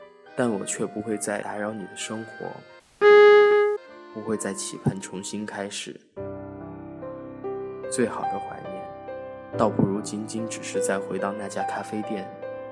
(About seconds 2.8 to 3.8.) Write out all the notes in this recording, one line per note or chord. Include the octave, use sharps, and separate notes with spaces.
G#4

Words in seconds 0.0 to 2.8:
但我却不会再打扰你的生活，